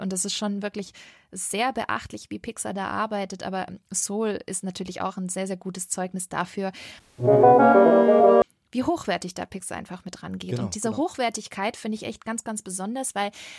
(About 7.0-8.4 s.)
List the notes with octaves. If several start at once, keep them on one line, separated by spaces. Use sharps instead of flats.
B2
C#3 G#3
B2
C#3 B3
A#3 C#4
G3
E3
G3
G#3
G3 A#3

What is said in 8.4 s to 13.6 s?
wie hochwertig da Pixar einfach mit rangeht. Genau, und diese genau. Hochwertigkeit finde ich echt ganz, ganz besonders, weil